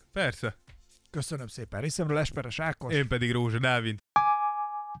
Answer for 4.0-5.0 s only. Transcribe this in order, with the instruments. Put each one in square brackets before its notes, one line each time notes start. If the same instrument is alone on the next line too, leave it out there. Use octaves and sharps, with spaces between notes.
[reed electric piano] G#5 D6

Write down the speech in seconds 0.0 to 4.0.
Persze. Köszönöm szépen. Részemről Esperes Ákos. Én pedig Rózsa Dávid.